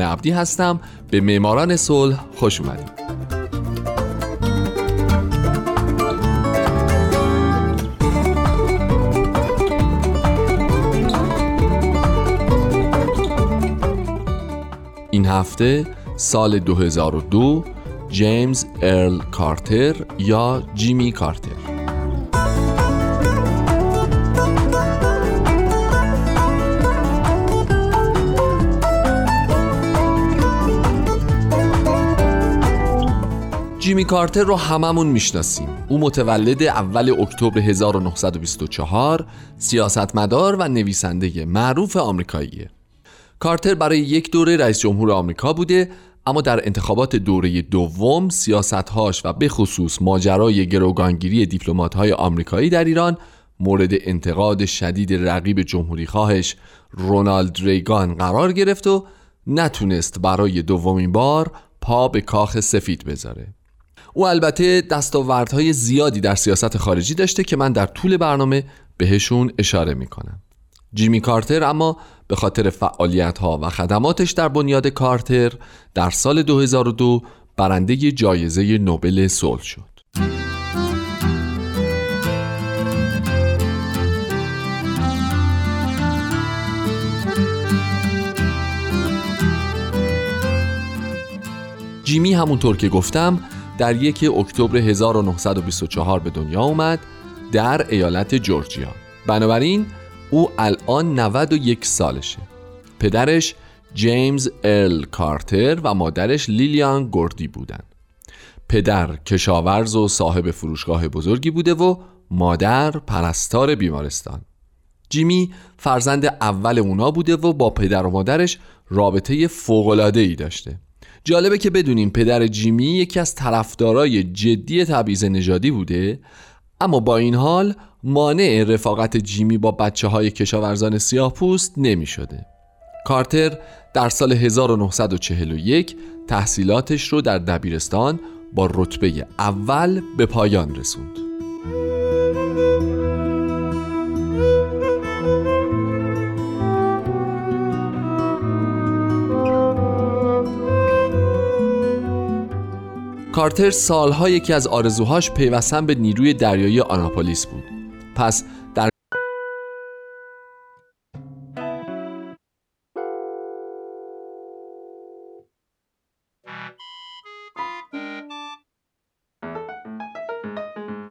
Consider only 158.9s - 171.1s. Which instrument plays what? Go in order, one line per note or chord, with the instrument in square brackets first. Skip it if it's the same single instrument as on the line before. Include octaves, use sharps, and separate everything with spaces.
[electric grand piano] B4 F#6
[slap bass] D1 C#3 C4
[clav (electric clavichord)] B3 D#5 A5 [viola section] E4 [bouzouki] E5
[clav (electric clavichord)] F#3 [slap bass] C#4
[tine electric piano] F4 G4 A4 B4 F5 F#5
[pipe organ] B2 E3 G3
B5 C6
G#4
[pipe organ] F4 F5 [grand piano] B5 D#6
[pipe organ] G#3 A#4 G5 [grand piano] D4
[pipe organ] A5 D6
[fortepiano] E2
A4
F#5
A2
G#5
E5
A#4
G#2
D#5
G#3
G#2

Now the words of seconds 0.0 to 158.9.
عبدی هستم. به معماران صلح خوش اومدید. هفته سال 2002 جیمز ارل کارتر یا جیمی کارتر. جیمی کارتر رو هممون می‌شناسیم. او متولد اول اکتبر 1924 سیاستمدار و نویسنده معروف آمریکاییه. کارتر برای یک دوره رئیس جمهور آمریکا بوده اما در انتخابات دوره دوم سیاستهاش و به خصوص ماجرای گروگانگیری دیپلمات‌های آمریکایی در ایران مورد انتقاد شدید رقیب جمهوری خواهش رونالد ریگان قرار گرفت و نتونست برای دومین بار پا به کاخ سفید بذاره. او البته دستاوردهای زیادی در سیاست خارجی داشته که من در طول برنامه بهشون اشاره می‌کنم. جیمی کارتر اما به خاطر فعالیت ها و خدماتش در بنیاد کارتر در سال 2002 برنده جایزه نوبل صلح شد. جیمی همونطور که گفتم در یک اکتبر 1924 به دنیا اومد در ایالت جورجیا بنابراین او الان 91 سالشه. پدرش جیمز ارل کارتر و مادرش لیلیان گوردی بودن. پدر کشاورز و صاحب فروشگاه بزرگی بوده و مادر پرستار بیمارستان. جیمی فرزند اول اونا بوده و با پدر و مادرش رابطه فوقلاده ای داشته. جالبه که بدونیم پدر جیمی یکی از طرفدارای جدی تبعیض نژادی بوده اما با این حال مانع رفاقت جیمی با بچه های کشاورزان سیاه پوست نمی شده. کارتر در سال 1941 تحصیلاتش رو در دبیرستان با رتبه اول به پایان رسوند. کارتر سالها یکی از آرزوهاش پیوستن به نیروی دریایی آناپولیس بود پس در